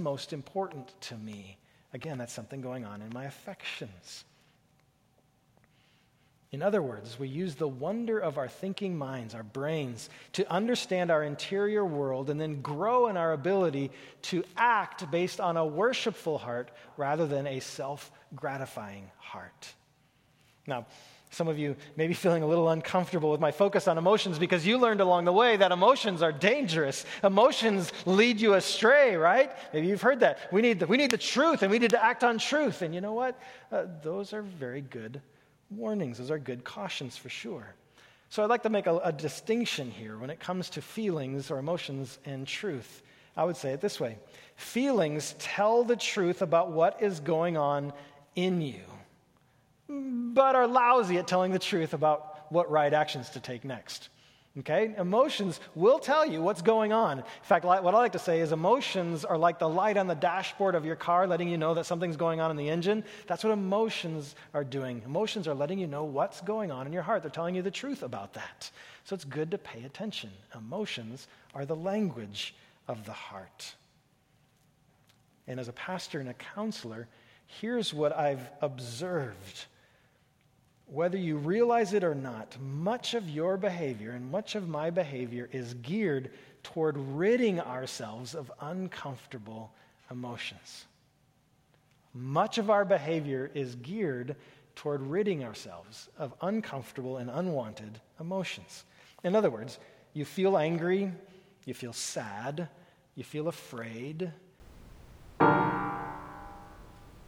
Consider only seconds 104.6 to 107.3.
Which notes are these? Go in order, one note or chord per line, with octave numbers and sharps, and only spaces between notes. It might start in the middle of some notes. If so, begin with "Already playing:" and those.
B1 D3 A#4 A5